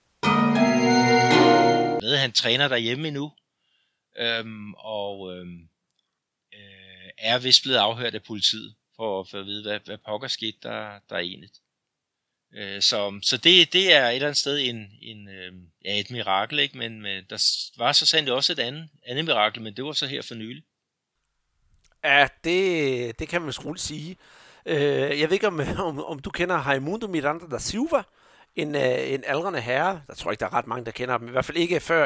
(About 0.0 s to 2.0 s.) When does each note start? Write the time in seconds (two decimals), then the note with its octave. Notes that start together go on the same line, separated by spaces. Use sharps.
0.23 D3 G#3 A#3 A#4 D#5 F#5
0.55 B2 B3 A#4 E5 G#5 C7
0.85 F#5
1.30 D#3 D4 D#4 F4 F#4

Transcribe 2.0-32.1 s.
ved, at han træner derhjemme endnu, øh, og øh, øh, er vist blevet afhørt af politiet, for, for at vide, hvad, hvad pokker skete der, der er egentlig. Øh, så så det, det er et eller andet sted en, en, øh, ja, et mirakel, ikke? men men der var så sandt også et andet, andet mirakel, men det var så her for nylig. Ja, det, det kan man roligt sige. Øh, jeg ved ikke, om, om, om du kender Raimundo Miranda da Silva, en, øh, en aldrende herre. Der tror ikke, der er ret mange, der kender ham. I hvert fald ikke før